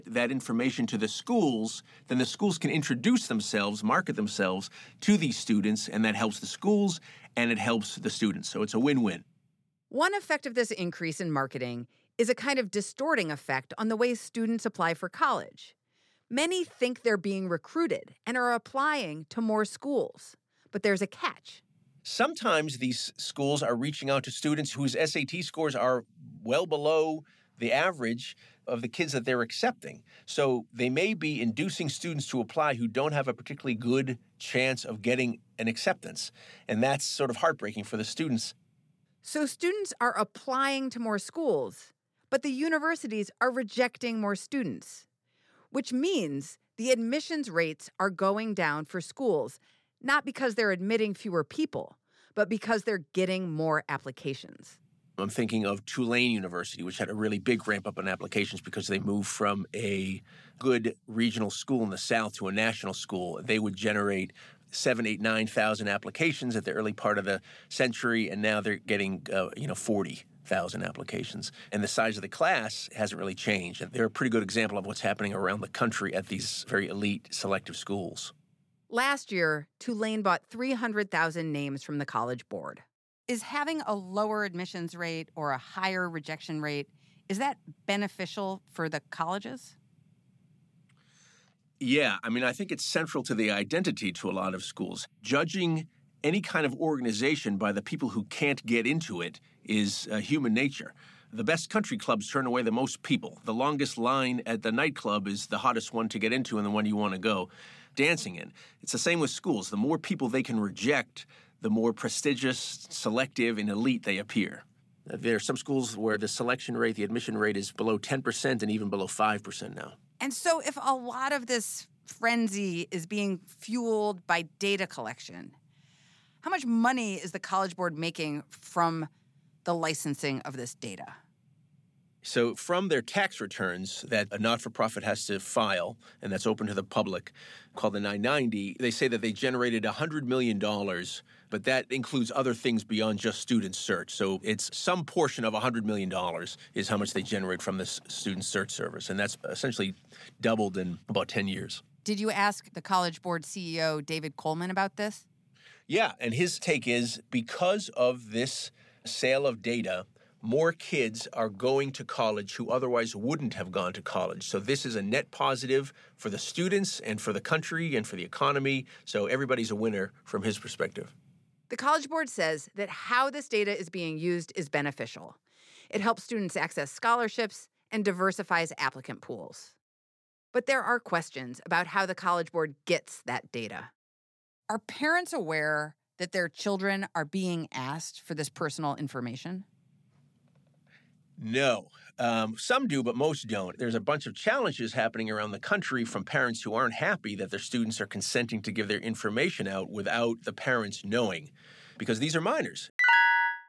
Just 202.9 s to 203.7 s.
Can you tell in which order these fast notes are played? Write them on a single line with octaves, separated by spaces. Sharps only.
B6 F#6 A#5 G#6